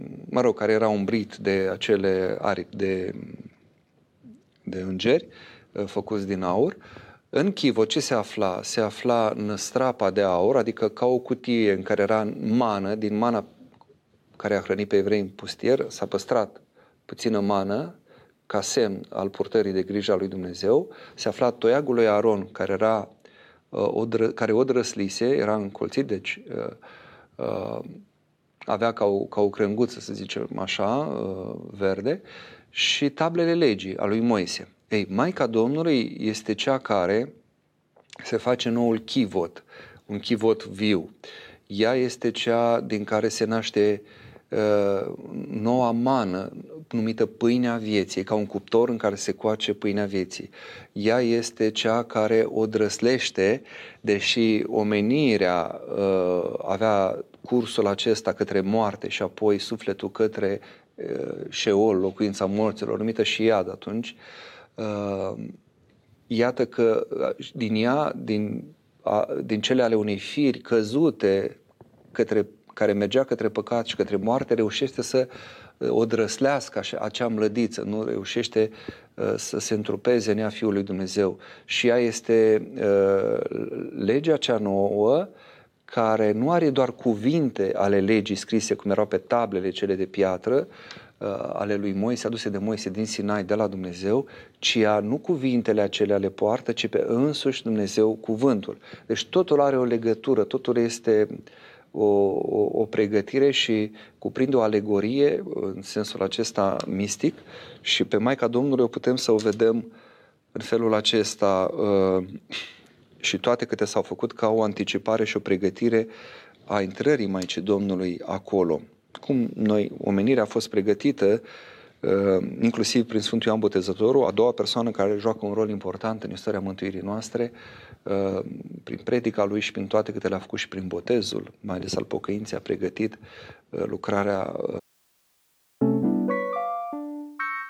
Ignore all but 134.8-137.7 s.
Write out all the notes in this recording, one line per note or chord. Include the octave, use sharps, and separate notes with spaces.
C3 A3 C4 C#4 A4
G3 B3 D4 E4
B4 C#5 C#6 B6
F5 D6
D4
C#6 E6 G6 A#6 C#7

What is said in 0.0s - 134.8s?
mă rog, care era umbrit de acele aripi de, de îngeri uh, făcuți din aur. În chivot ce se afla? Se afla în strapa de aur, adică ca o cutie în care era mană, din mana care a hrănit pe evrei în pustier, s-a păstrat puțină mană ca semn al purtării de grijă a lui Dumnezeu, se afla toiagul lui Aron, care era uh, o dră, care o drăslise, era încolțit, deci uh, uh, avea ca o, ca o crânguță, să zicem așa, uh, verde, și tablele legii a lui Moise. Ei, Maica Domnului este cea care se face noul chivot, un chivot viu. Ea este cea din care se naște uh, noua mană, numită pâinea vieții, ca un cuptor în care se coace pâinea vieții. Ea este cea care o drăslește, deși omenirea uh, avea cursul acesta către moarte și apoi sufletul către uh, Sheol, locuința morților, numită și iad atunci, uh, iată că uh, din ea, din, a, din cele ale unei firi căzute către, care mergea către păcat și către moarte, reușește să uh, o drăslească acea mlădiță, nu reușește uh, să se întrupeze în ea Fiul lui Dumnezeu. Și ea este uh, legea cea nouă care nu are doar cuvinte ale legii scrise cum erau pe tablele cele de piatră, uh, ale lui Moise, aduse de Moise din Sinai de la Dumnezeu, ci ea nu cuvintele acelea le poartă, ci pe însuși Dumnezeu cuvântul. Deci totul are o legătură, totul este o, o, o pregătire și cuprinde o alegorie în sensul acesta mistic și pe Maica Domnului o putem să o vedem în felul acesta uh, și toate câte s-au făcut ca o anticipare și o pregătire a intrării Maicii Domnului acolo. Cum noi, omenirea a fost pregătită uh, inclusiv prin Sfântul Ioan Botezătorul, a doua persoană care joacă un rol important în istoria mântuirii noastre, uh, prin predica lui și prin toate câte le-a făcut și prin botezul, mai ales al pocăinței, a pregătit uh, lucrarea